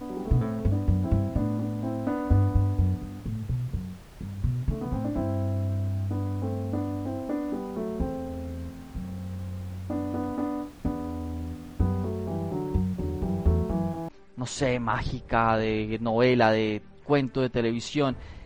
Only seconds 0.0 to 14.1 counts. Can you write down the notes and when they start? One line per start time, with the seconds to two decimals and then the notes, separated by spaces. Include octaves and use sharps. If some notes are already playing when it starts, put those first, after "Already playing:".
Already playing: B3 D4
0.10 F#3
0.17 G3
0.25 A3
0.31 B2 B3
0.40 A2 A3 C4
0.65 G2
0.72 B3 D4
0.88 F#2
1.04 C4 E4
1.11 G2
1.35 A2 B3 D4
1.59 B3 D4
1.82 C4 E4
2.07 B3 D4
2.30 G2 B3 D4
2.55 G2
2.78 F#2
3.02 G2
3.26 A2
3.49 B2
3.73 F#2
4.21 G2
4.44 B2
4.68 D3 A3
4.81 B3
4.92 A2 C4
5.05 D4
5.15 G2 C4 E4
6.11 B3 D4
6.42 A3 C4
6.73 B3 D4
7.05 C4 E4
7.29 B3 D4
7.52 G3 B3
7.76 F#3 A3
7.99 E2 A3 C4
8.95 F#2
9.90 B3 D4
10.14 B3 D4
10.38 B3 D4
10.85 E2 B3 D4
11.79 F#2 G3 B3
12.04 F#3 A3
12.27 E3 G3
12.52 D3 F#3
12.74 F#2
12.98 E2 D3 F#3
13.22 F#2 E3 G3
13.45 E2 F#3 A3
13.69 F#2 E3
13.94 E3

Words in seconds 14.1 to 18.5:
no sé, mágica, de novela, de cuento, de televisión.